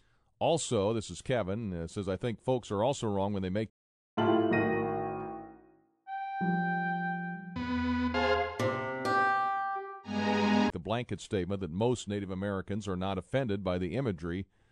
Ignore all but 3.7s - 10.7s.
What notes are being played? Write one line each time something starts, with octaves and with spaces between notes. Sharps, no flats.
A2 E4 F4 G4 A5 F#7
A1 D#3 F#4 A#4 A#6 D#7
G5
F3 G3
E2 B3
G#4 C5 F5 A5
C3
G4
G2 G#3 B3 G#5 A#5